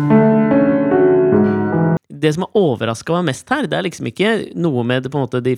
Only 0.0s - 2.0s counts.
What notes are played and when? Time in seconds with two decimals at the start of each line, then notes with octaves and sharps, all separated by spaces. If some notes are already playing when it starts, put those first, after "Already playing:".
Already playing: D3
0.10 A3
0.51 C#4
0.91 F#4
1.32 G#2
1.72 E3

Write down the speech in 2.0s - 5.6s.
det som har overraska meg mest her, det er liksom ikke noe med måte, de